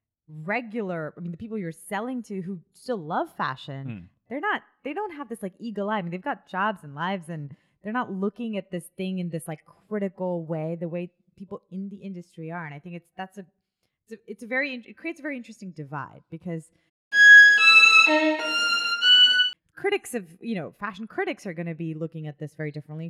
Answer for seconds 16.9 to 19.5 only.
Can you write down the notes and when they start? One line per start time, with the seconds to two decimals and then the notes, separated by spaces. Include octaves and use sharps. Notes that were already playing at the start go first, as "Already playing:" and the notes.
17.15 G#6
17.60 E6
18.10 D#4
18.42 F6
19.03 F#6